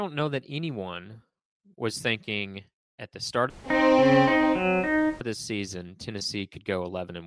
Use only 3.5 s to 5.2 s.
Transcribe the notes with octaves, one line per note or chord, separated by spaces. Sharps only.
C4 D#4
C#3
D#4
F#3
D#4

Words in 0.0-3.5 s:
don't know that anyone was thinking at the start